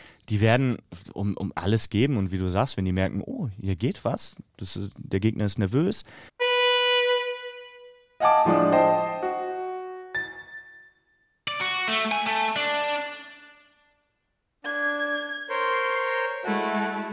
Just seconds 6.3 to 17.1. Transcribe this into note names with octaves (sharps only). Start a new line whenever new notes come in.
B4
D#5 F5 F#5 G#5 A5 D6
A2 F3 G#3 D4
C5 D#5 G5 A5
F#4
A6
D5
F#4
A3
G#5
A3
D4
D4 G#6
A#4 C5 C#5 C6
G#3 A3 E4 F#4